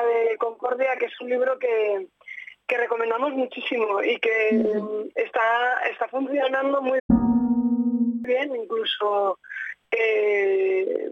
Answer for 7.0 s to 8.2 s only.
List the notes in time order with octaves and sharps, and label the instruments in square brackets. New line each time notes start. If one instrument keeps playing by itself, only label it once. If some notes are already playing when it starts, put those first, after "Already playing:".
[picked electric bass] A#3 B3